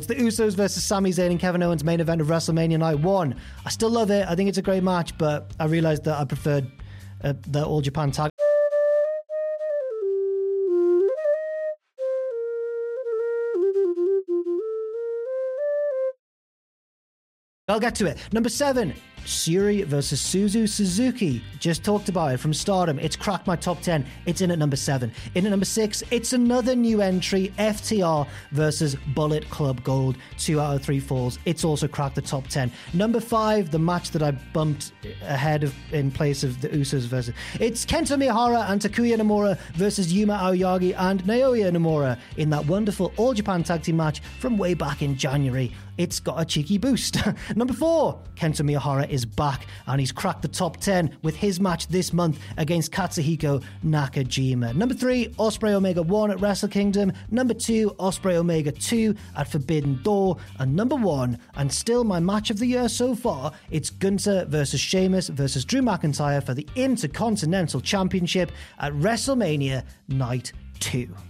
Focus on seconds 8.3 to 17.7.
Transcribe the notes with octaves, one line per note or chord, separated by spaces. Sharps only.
D5
D5
D#5
D#5
D#5
D5
C5
A4
G4
F4
G4
C5
D#5
D5
D#5
C5
A#4
C5
A#4
A4
A#4
F4
G4
G4
F4
F4
G4
F4
F4
A4
A#4
C5
D5
C5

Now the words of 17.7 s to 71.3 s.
I'll get to it. Number seven, Syuri versus Suzu Suzuki. Just talked about it from Stardom. It's cracked my top 10. It's in at number 7. In at number 6, it's another new entry FTR versus Bullet Club Gold. 2 out of 3 falls. It's also cracked the top 10. Number 5, the match that I bumped ahead of in place of the Usos versus. It's Kento Miyahara and Takuya Nomura versus Yuma Aoyagi and Naoya Nomura in that wonderful All Japan Tag Team match from way back in January. It's got a cheeky boost. number 4, Kento Miyahara is back and he's cracked the top 10 with his match this month against Katsuhiko Nakajima. Number 3, Ospreay Omega 1 at Wrestle Kingdom. Number 2, Ospreay Omega 2 at Forbidden Door. And number 1, and still my match of the year so far, it's Gunther versus Sheamus versus Drew McIntyre for the Intercontinental Championship at WrestleMania Night 2.